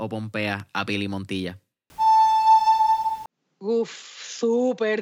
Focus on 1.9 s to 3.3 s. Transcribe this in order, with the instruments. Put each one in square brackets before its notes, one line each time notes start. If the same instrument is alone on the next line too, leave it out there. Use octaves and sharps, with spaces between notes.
[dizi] A5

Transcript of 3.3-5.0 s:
Uf, súper